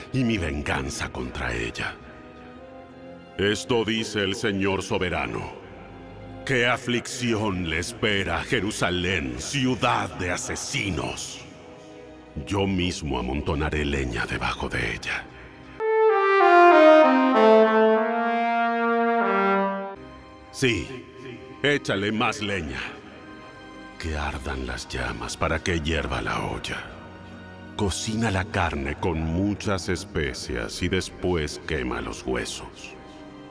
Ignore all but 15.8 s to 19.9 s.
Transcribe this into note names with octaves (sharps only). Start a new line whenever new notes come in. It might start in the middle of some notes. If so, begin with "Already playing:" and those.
Already playing: A4
G4
F4
D#4
C4
A3
A3
A#3
G3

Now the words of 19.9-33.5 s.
Sí, échale más leña. Que ardan las llamas para que hierva la olla. Cocina la carne con muchas especias y después quema los huesos.